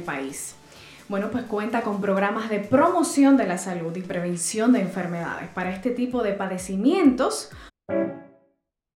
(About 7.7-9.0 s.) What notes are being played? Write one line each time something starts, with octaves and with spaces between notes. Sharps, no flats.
G3 C#4 E4 C#5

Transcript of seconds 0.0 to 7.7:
país? bueno, pues cuenta con programas de promoción de la salud y prevención de enfermedades. Para este tipo de padecimientos,